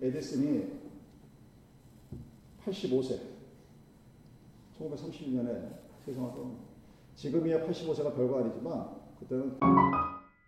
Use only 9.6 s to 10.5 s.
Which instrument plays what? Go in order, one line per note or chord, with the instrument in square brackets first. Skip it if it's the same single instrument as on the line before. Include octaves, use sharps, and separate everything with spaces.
[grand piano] C#3 F#3 C#4 [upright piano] C#6
[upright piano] B5
D#6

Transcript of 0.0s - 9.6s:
에디슨이 85세 1931년에 세상을 떠납니다. 지금이야 85세가 별거 아니지만 그때는